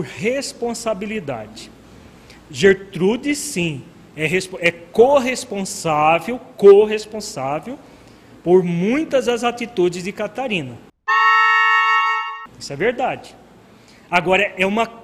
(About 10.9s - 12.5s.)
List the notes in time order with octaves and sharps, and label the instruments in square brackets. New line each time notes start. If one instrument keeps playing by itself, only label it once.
[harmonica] A4 A#5 C#6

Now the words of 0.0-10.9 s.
responsabilidade. Gertrude, sim, é, é corresponsável, corresponsável por muitas das atitudes de Catarina.